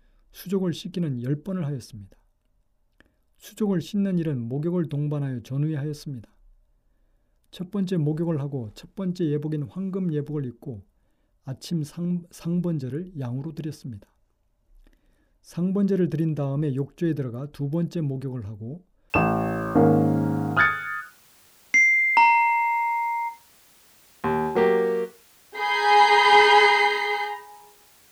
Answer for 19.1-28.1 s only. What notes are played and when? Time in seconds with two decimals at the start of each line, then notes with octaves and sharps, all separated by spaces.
19.14 A1 E7
19.75 G#2 D#3 A#3 C#4
20.57 D#6 F6 F#6 G#6 A6 C#7
21.74 C7
22.17 A#5
24.24 D#2
24.55 F#3 A#3 G4
25.57 G#4 A#5 B5 G6 C7